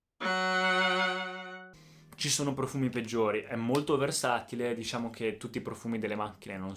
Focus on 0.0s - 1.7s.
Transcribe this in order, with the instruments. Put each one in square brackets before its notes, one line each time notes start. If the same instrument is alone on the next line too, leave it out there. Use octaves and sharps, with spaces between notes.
[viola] F#3 F#5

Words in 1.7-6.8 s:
ci sono profumi peggiori, è molto versatile, diciamo che tutti i profumi delle macchine non